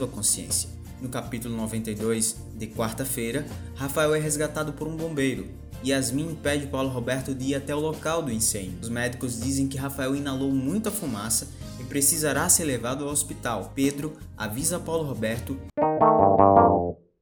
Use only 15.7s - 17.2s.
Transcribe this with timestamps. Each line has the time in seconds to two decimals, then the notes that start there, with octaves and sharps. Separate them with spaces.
15.77 D4
15.82 D#3 D#4
16.01 D#3 A3
16.19 G2
16.38 G2
16.56 F2 A#3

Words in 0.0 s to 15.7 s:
a consciência. No capítulo 92 de quarta-feira, Rafael é resgatado por um bombeiro. Yasmin impede Paulo Roberto de ir até o local do incêndio. Os médicos dizem que Rafael inalou muita fumaça e precisará ser levado ao hospital. Pedro avisa Paulo Roberto